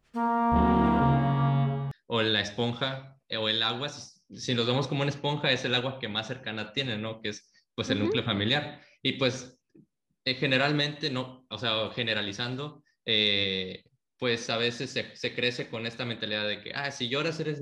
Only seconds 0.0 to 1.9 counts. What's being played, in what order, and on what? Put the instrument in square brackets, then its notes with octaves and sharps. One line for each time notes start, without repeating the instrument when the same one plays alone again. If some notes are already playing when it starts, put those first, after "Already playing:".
[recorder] A#3
[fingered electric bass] D2 F#3
C#3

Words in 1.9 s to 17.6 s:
o, la esponja eh, o el agua, si, nos vemos como una esponja, es el agua que más cercana tiene, ¿no? Que es pues el núcleo familiar. Y pues eh, generalmente, no, o sea, generalizando, eh, pues a veces se, se, crece con esta mentalidad de que, ah, si lloras eres